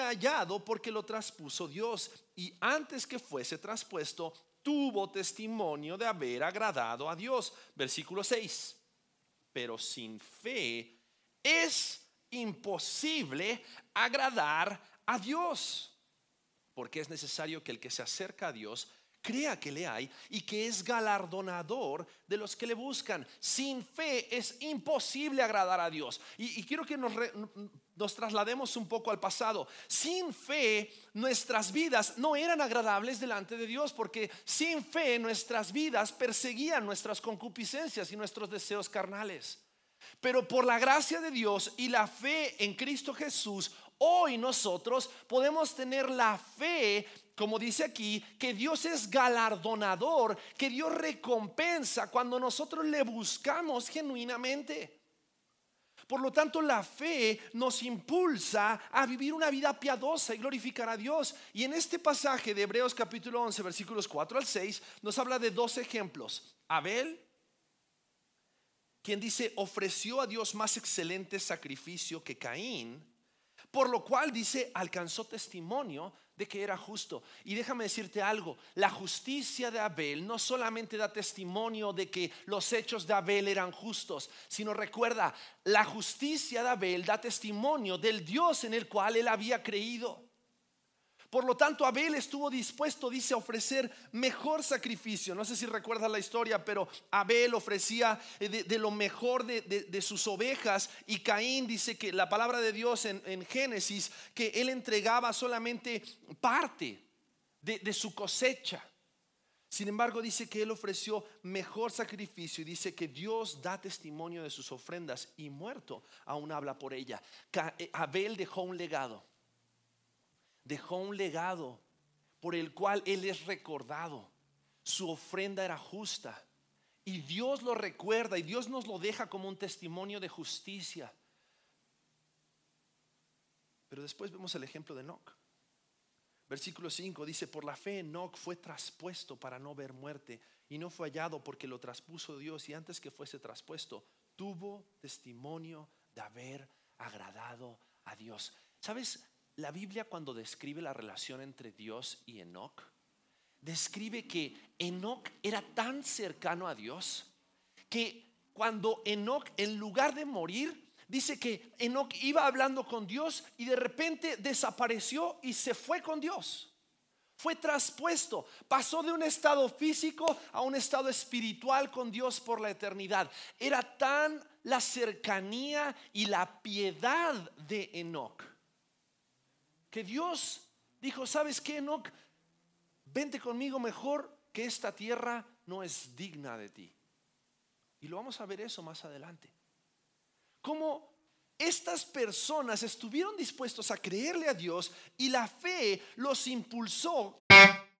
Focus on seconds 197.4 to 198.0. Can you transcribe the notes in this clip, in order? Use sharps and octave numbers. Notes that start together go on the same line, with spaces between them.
G3